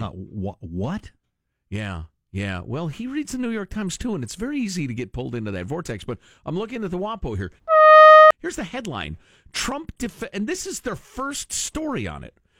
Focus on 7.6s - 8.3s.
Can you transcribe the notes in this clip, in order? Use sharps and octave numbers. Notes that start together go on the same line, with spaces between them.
D#5